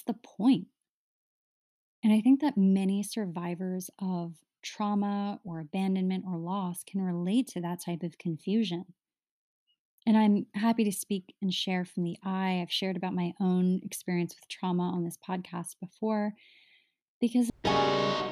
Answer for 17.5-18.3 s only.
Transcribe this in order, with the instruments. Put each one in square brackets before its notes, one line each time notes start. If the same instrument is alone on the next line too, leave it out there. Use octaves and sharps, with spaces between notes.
[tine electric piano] C#3 C#6 [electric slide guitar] G3 [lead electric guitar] D#4 F#4 [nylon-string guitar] A#4 G#5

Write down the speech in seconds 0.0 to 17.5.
the point? And I think that many survivors of trauma or abandonment or loss can relate to that type of confusion. And I'm happy to speak and share from the I. I've shared about my own experience with trauma on this podcast before because